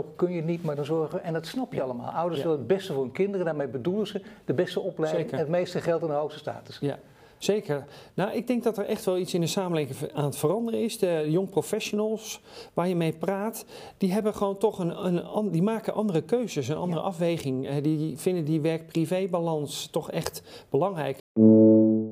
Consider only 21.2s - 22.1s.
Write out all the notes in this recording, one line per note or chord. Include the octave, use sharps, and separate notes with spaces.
A2